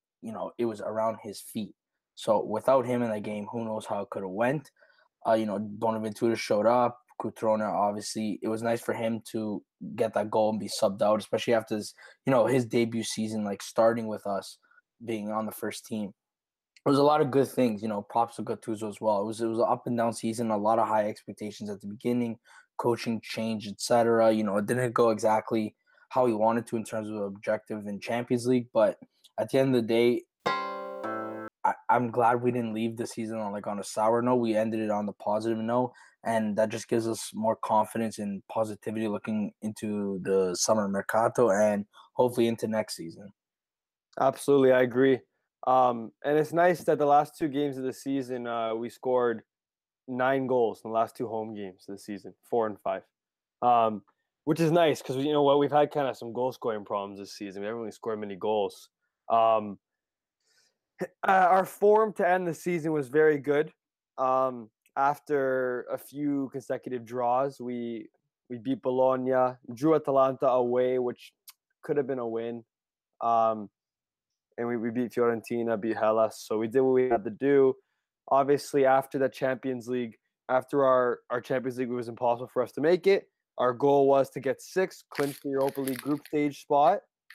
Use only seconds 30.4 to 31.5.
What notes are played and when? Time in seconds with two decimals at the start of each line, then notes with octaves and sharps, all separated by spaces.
30.46 G3 C#4 C5
31.03 A2